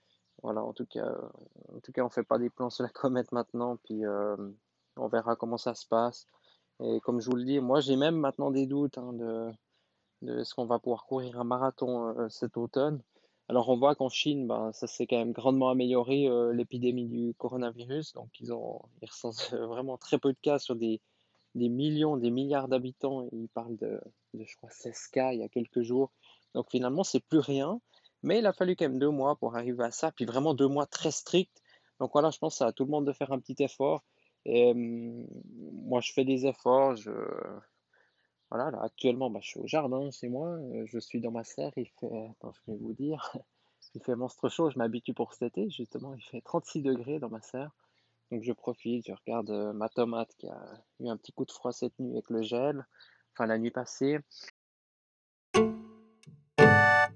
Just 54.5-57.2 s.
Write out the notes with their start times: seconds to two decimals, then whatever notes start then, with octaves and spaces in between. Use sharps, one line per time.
55.55 A3 F4 F#4
56.59 G#2 B2 D3 D5 F#5 A5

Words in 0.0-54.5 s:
voilà, en tout cas, en tout cas, on fait pas des plans sur la comète maintenant, puis on verra comment ça se passe. Et comme je vous le dis, moi j'ai même maintenant des doutes hein, de, de ce qu'on va pouvoir courir un marathon cet automne. Alors on voit qu'en Chine, ben, ça s'est quand même grandement amélioré euh, l'épidémie du coronavirus. Donc ils ont ils ressentent vraiment très peu de cas sur des, des millions, des milliards d'habitants. Ils parlent de, de, je crois, 16 cas il y a quelques jours. Donc finalement, c'est plus rien. Mais il a fallu quand même deux mois pour arriver à ça. Puis vraiment deux mois très stricts. Donc voilà, je pense à tout le monde de faire un petit effort. Et hum, moi, je fais des efforts. Voilà, là, actuellement, bah, je suis au jardin chez moi, euh, je suis dans ma serre, il fait, attends, je vais vous dire, il fait monstre chaud, je m'habitue pour cet été, justement, il fait 36 degrés dans ma serre, donc je profite, je regarde euh, ma tomate qui a eu un petit coup de froid cette nuit avec le gel, enfin la nuit passée,